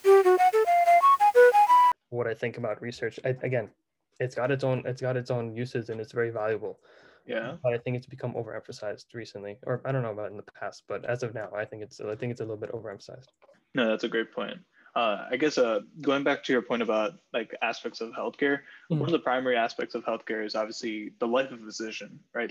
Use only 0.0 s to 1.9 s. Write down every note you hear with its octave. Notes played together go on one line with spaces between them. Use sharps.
G4
F#4
F#5
A4
F5
F5
C#6
G#5
B4
G#5
B5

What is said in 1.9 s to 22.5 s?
what I think about research. I, again, it's got its own it's got its own uses and it's very valuable yeah but i think it's become overemphasized recently or i don't know about in the past but as of now i think it's i think it's a little bit overemphasized no that's a great point uh, I guess uh, going back to your point about like aspects of healthcare, mm-hmm. one of the primary aspects of healthcare is obviously the life of a physician, right?